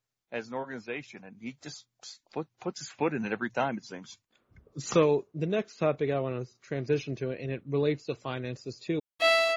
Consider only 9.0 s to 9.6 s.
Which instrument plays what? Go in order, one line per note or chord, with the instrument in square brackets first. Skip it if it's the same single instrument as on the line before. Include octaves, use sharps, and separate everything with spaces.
[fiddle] E5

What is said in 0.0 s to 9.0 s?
as an organization. And he just put, puts his foot in it every time, it seems. So the next topic I want to transition to, and it relates to finances too,